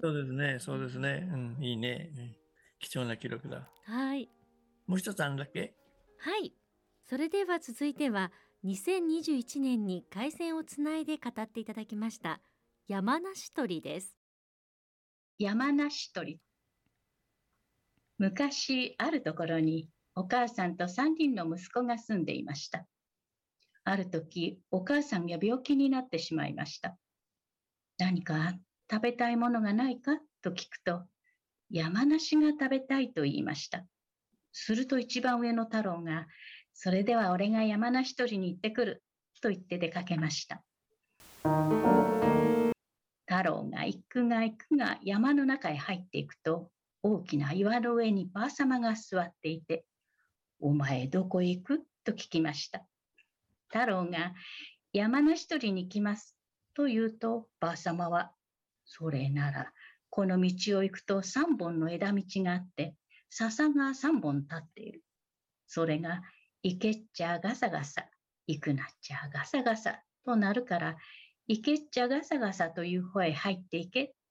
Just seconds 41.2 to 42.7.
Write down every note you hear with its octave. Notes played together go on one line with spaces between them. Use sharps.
D#3
A3
F#3 A#3 D4
A3
D#3 A#3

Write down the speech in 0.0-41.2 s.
そうですね、そうですね、うん、いいね、うん、貴重な記録だ。はい。もう一つあるんだっけ？はい。それでは続いては 2021年に回線をつないで語っていただきました 山梨鳥です。山梨鳥 昔あるところにお母さんと3人の息子が住んでいました。ある時、お母さんが病気になってしまいました。何か食べたいものがないか？と聞くと、山梨が食べたいと言いました。すると一番上の太郎が、それでは俺が山梨取りに行ってくると言って出かけました。